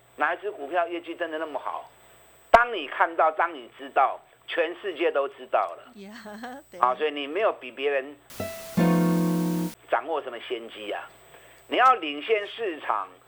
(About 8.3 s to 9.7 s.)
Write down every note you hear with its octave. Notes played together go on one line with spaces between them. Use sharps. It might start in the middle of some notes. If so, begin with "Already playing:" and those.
E5
F3 A3 B3 D#4 F4 C#5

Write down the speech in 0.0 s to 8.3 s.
哪一只股票业绩真的那么好？当你看到，当你知道，全世界都知道了。啊，所以你没有比别人